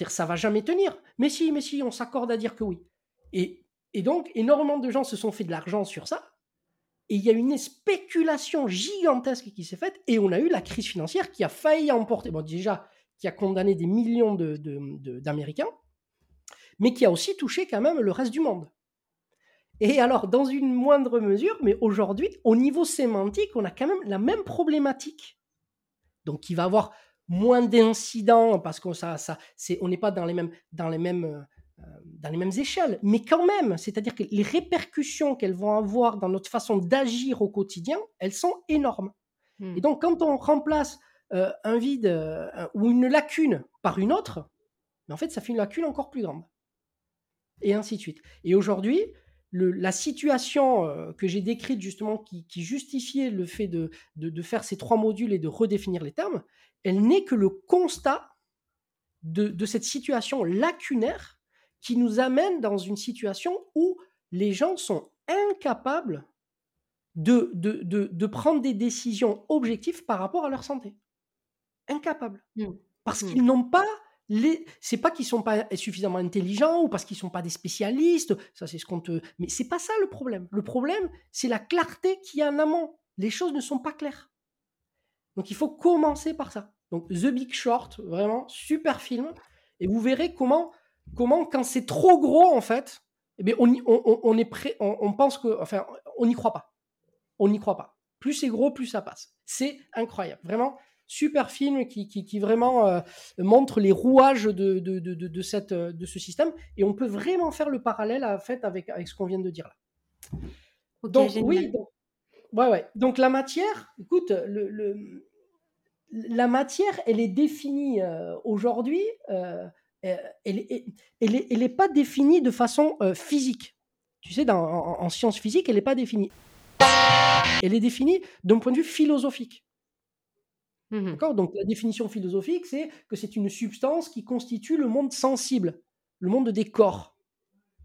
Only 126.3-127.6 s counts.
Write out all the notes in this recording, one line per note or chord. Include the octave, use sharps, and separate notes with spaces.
C4 A#4 C#5 F5 A#5 C#6
B2 D4
E2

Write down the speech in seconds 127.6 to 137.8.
Elle est définie d'un point de vue philosophique. Mmh D'accord? Donc la définition philosophique, c'est que c'est une substance qui constitue le monde sensible, le monde des corps.